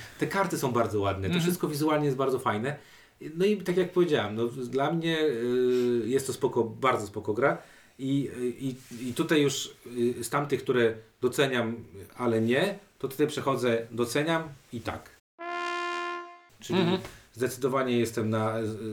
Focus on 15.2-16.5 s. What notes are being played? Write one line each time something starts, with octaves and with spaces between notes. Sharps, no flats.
F4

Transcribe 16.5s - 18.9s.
Czyli zdecydowanie jestem na, y,